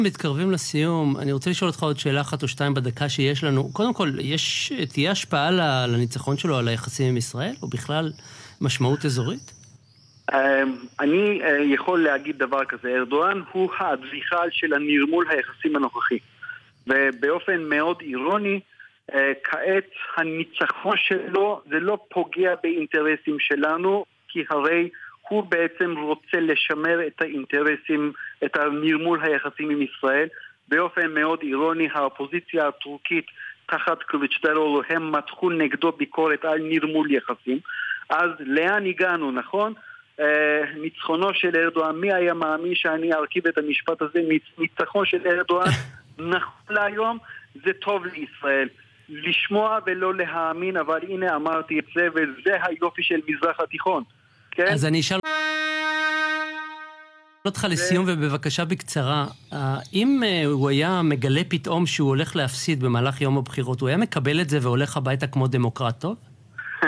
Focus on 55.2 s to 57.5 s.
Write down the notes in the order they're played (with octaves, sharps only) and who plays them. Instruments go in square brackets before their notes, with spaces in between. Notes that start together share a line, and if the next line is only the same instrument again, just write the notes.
[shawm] D#4